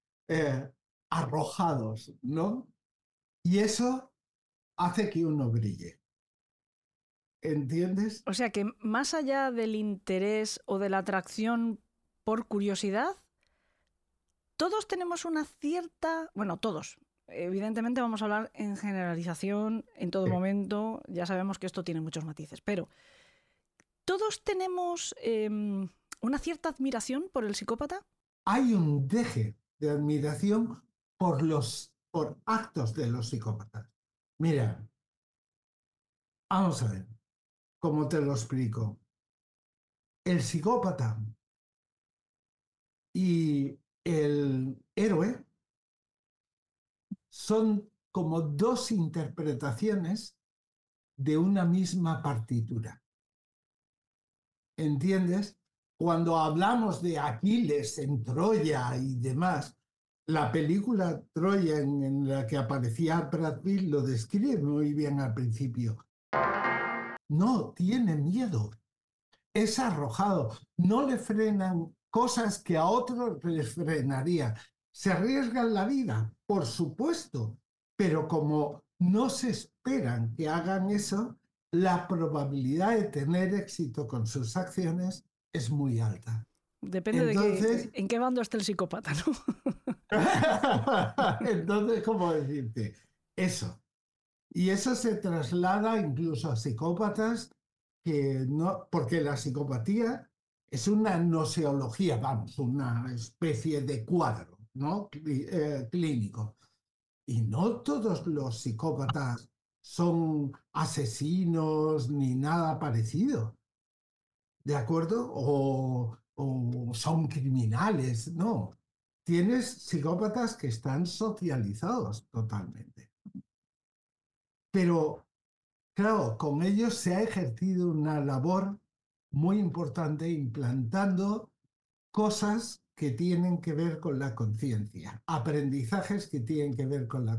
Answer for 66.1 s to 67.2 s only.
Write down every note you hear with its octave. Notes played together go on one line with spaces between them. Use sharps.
D2 C3 F3 G#3
G3
G#3
C3 F3 A#3